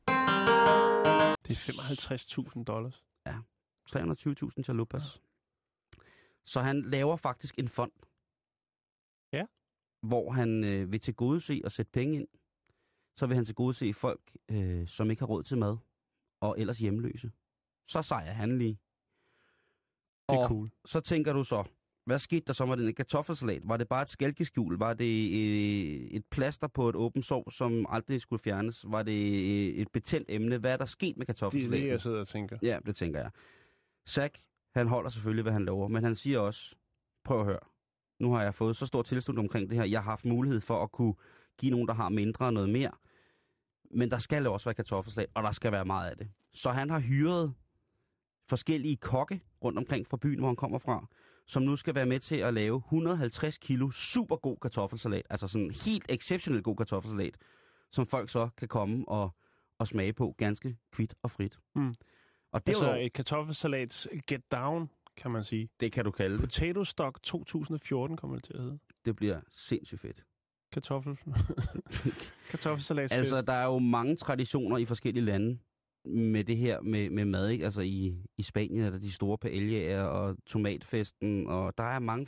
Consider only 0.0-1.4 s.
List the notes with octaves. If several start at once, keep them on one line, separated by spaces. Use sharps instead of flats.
C4
G3
A#3
G#3
D#3
G#3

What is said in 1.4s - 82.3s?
Det er 55.000 dollars. 320.000 chalupas. Ja. Så han laver faktisk en fond. Ja. Hvor han øh, vil til gode se og sætte penge ind. Så vil han til gode se folk, øh, som ikke har råd til mad, og ellers hjemløse. Så sejrer han lige. Det er og cool. så tænker du så, hvad skete der så med den kartoffelsalat? Var det bare et skælkeskjul? Var det øh, et plaster på et åbent sår, som aldrig skulle fjernes? Var det øh, et betændt emne? Hvad er der sket med Det er kartoffelsalaten? det, jeg sidder og tænker. Ja, det tænker jeg. Zack, han holder selvfølgelig, hvad han lover, men han siger også, prøv at høre, nu har jeg fået så stor tilslutning omkring det her. Jeg har haft mulighed for at kunne give nogen, der har mindre noget mere. Men der skal jo også være kartoffelsalat, og der skal være meget af det. Så han har hyret forskellige kokke rundt omkring fra byen, hvor han kommer fra, som nu skal være med til at lave 150 kilo super god kartoffelsalat. Altså sådan helt exceptionelt god kartoffelsalat, som folk så kan komme og, og smage på ganske kvidt og frit. Mm. Og det, Altså er jo, et kartoffelsalats get down, kan man sige. det kan du kalde det. Potato Stock 2014 kommer det til at hedde. Det bliver sindssygt fedt. Kartoffel. Kartoffelsalats. Altså, der er jo mange traditioner i forskellige lande med det her med, med mad, ikke? Altså i, i Spanien er der de store paellaer og tomatfesten, og der er mange